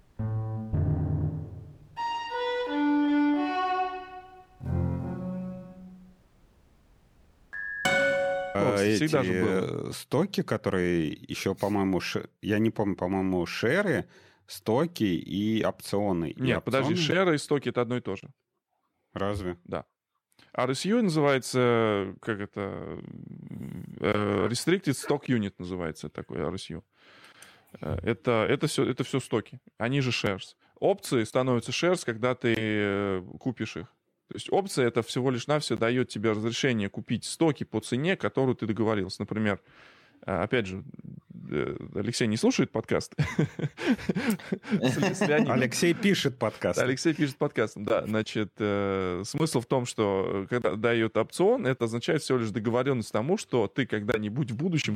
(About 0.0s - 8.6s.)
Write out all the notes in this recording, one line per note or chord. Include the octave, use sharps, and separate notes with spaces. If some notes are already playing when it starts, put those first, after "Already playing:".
A2
F2 A2 D3 D#3
A#5
B4
D4
D4
F#4
F1 F2
F#3
G#6 A6
C#5 F#5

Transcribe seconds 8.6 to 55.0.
э, эти же было. стоки, которые еще, по-моему, ш... я не помню, по-моему, шеры, стоки и опционы. Нет, и подожди, шеры и стоки это одно и то же. Разве? Да. RSU называется, как это, э, Restricted Stock Unit называется такой RSU. Э, это, это, все, это все стоки, они же shares. Опции становятся shares, когда ты э, купишь их. То есть опция это всего лишь навсего дает тебе разрешение купить стоки по цене, которую ты договорился. Например, э, опять же, э, Алексей не слушает подкаст. Алексей пишет подкаст. Алексей пишет подкаст, да. Значит, э, смысл в том, что когда дает опцион, это означает всего лишь договоренность тому, что ты когда-нибудь в будущем